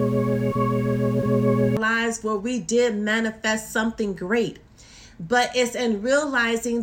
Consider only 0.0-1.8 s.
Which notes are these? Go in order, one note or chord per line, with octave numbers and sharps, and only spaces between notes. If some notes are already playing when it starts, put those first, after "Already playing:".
Already playing: B2 G#3 C#5
B2 G#3
B2 G#3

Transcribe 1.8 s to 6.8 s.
lives where we did manifest something great. But it's in realizing